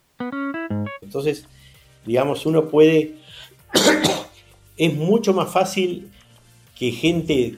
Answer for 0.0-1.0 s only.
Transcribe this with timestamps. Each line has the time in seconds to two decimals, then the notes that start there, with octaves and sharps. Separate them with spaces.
0.20 B3
0.32 C#4
0.54 E4
0.70 G#2
0.86 C#5